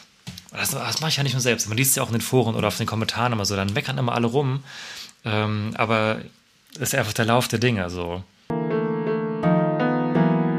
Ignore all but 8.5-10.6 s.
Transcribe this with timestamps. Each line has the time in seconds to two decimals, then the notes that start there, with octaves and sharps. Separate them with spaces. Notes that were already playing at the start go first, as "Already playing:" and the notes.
Already playing: D3 E3 A#3
8.70 A3
9.07 A3
9.43 D#3 F3 D#4
9.80 B3
10.15 E3 F#3 A#3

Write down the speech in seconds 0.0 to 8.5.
das, das mache ich ja nicht nur selbst. Man liest es ja auch in den Foren oder auf den Kommentaren immer so, dann meckern immer alle rum. Ähm, aber ist einfach der Lauf der Dinge. So.